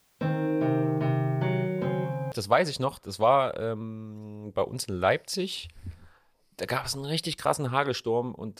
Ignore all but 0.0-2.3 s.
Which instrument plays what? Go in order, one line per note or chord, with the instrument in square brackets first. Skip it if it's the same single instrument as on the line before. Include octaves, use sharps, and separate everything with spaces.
[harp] D#3 [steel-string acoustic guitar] C4
[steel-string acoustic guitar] C3
C3
F#3
[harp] C#3 [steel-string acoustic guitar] C4